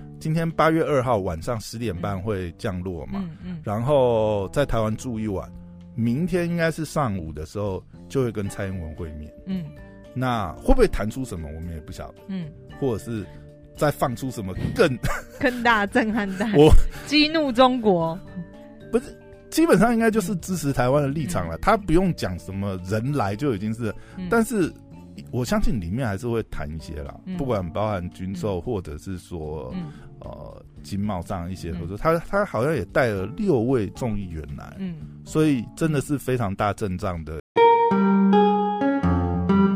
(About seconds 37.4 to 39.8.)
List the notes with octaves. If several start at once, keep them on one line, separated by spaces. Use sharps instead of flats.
A#4
G3
G#4
C#4
F2
G3